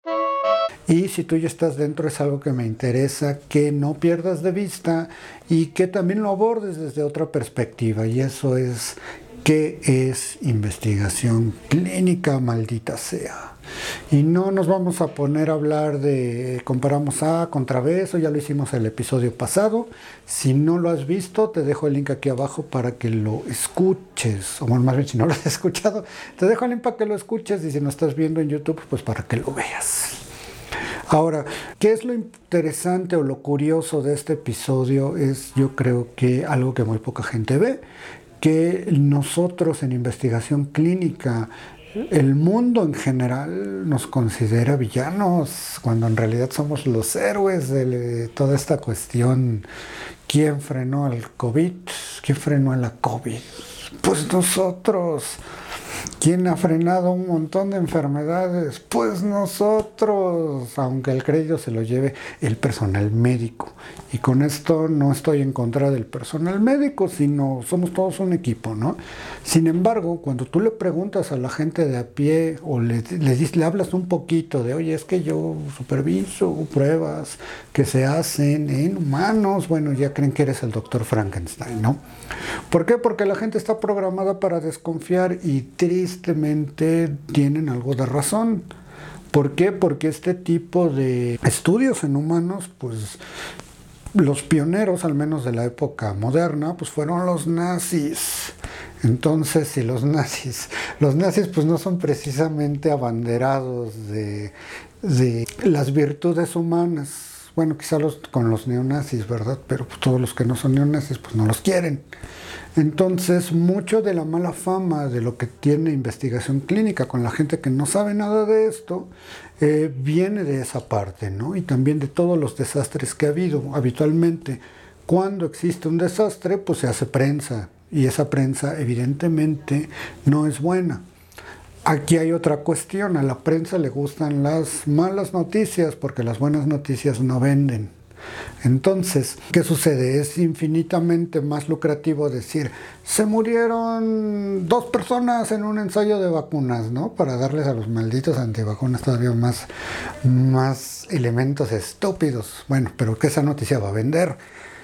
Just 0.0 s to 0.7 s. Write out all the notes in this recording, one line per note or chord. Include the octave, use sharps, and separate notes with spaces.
E4 C#5
C#5 E5